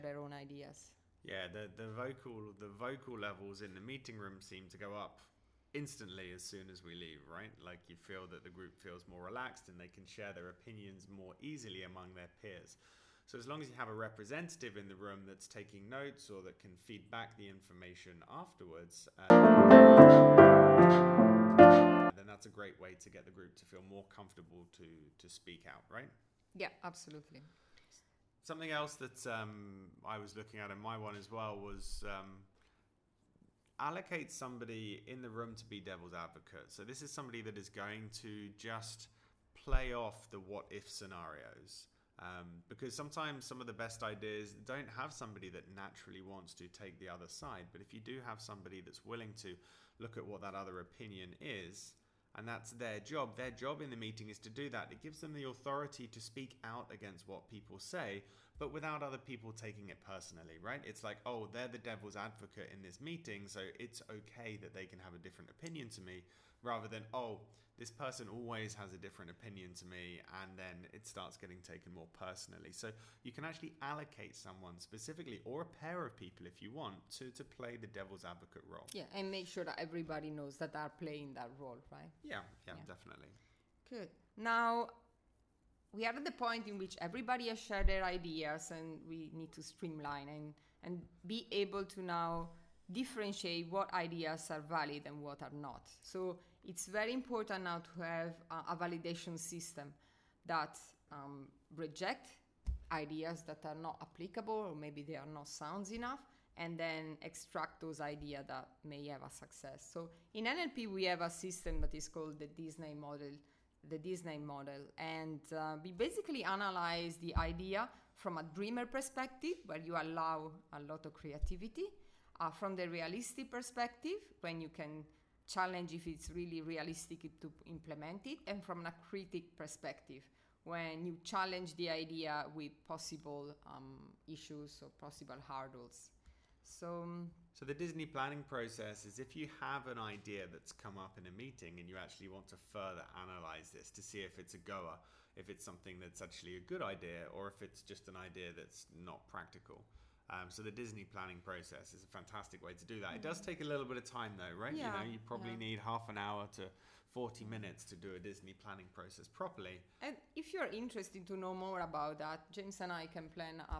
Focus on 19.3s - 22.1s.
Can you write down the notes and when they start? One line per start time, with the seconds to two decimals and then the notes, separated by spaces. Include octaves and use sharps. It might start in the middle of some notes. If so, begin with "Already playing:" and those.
Already playing: F3 A#3 D4
19.43 A3
19.57 G2
19.70 A3 C4
19.97 D3 C4 E4
20.38 G2 E4 G4
20.78 F3
21.18 A2
21.58 F3 D4 F4